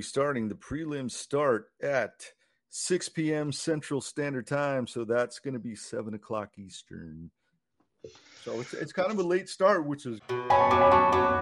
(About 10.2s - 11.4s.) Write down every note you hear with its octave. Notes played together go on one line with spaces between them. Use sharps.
B2
C#4 G#5 B5
A5 C#6
F#3 B5 D6
G#5 B5
F#3 A5 C#6
F#3 B5 D6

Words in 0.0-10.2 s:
starting. The prelims start at 6 p.m. Central Standard Time, so that's going to be seven o'clock Eastern. So it's it's kind of a late start, which is